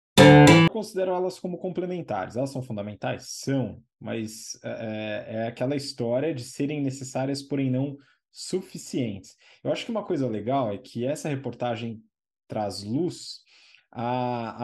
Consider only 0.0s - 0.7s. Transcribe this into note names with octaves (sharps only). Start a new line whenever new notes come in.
D2 D3
E3